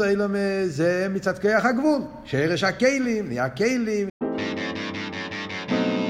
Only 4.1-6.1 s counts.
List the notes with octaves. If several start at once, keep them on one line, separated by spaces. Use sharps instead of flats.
E3 A3 C4 D#4 G4
G2
F#2
G2
G2
F#2
G2
F#2
G2 B2 F#3 A3 C4 D#4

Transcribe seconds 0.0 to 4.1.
האילומס זה מצד כוח הגבול. שרש הכלים, נהיה כלים,